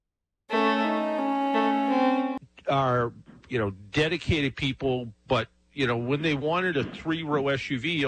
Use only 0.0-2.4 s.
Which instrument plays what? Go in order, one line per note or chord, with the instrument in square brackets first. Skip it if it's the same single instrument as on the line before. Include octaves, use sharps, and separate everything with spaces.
[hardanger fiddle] A3 [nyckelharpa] C#4
[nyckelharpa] D#4
C#4
[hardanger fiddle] A3
C4